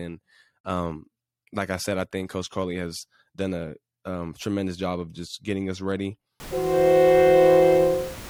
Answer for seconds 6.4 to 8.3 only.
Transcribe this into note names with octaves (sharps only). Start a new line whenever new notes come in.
E3 F#4 C5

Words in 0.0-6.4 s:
And um, like I said, I think Coach Coley has done a um, tremendous job of just getting us ready